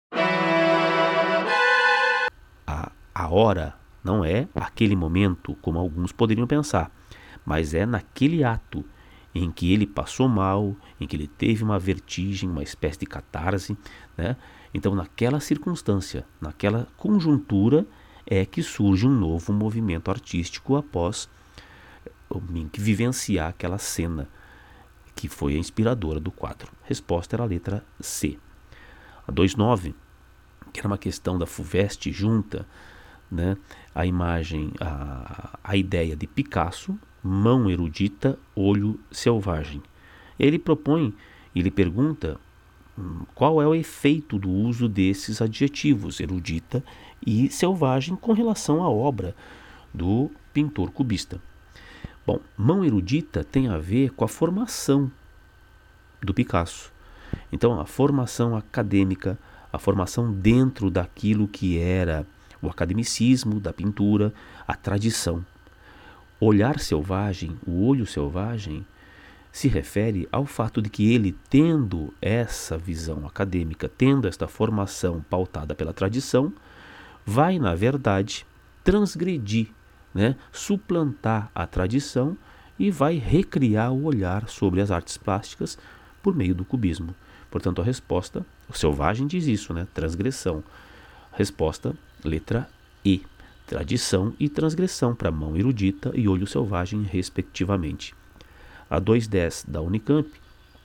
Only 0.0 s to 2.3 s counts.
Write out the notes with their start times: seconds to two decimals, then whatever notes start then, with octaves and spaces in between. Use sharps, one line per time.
0.13 E3 F#3 G3 E4
1.46 B4 C5 G#5 A5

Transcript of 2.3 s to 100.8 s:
a, a hora não é aquele momento, como alguns poderiam pensar, mas é naquele ato em que ele passou mal, em que ele teve uma vertigem, uma espécie de catarse, né? Então, naquela circunstância, naquela conjuntura, é que surge um novo movimento artístico após Mink vivenciar aquela cena que foi a inspiradora do quadro. Resposta era a letra C. A 2.9 que era uma questão da FUVEST junta né, a imagem, a, a ideia de Picasso, mão erudita, olho selvagem. Ele propõe, ele pergunta hum, qual é o efeito do uso desses adjetivos, erudita e selvagem, com relação à obra do pintor cubista. Bom, mão erudita tem a ver com a formação do Picasso. Então, a formação acadêmica, a formação dentro daquilo que era o academicismo da pintura, a tradição. Olhar selvagem, o olho selvagem, se refere ao fato de que ele, tendo essa visão acadêmica, tendo esta formação pautada pela tradição, vai, na verdade, transgredir, né, suplantar a tradição e vai recriar o olhar sobre as artes plásticas por meio do cubismo. Portanto, a resposta, o selvagem diz isso, né? Transgressão. Resposta, letra E. Tradição e transgressão para mão erudita e olho selvagem, respectivamente. A 210 da Unicamp